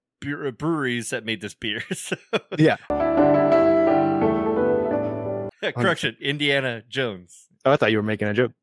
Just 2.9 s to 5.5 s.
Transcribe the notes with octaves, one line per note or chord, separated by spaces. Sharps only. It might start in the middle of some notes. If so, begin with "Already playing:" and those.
Already playing: D2 D4 D5
E4
D3 G3 D4
E4
G2 E4
D3 G3 G4
E2 A3 A4
A4
D3 G3 B3 B4
E5
A2 D4 D5
G3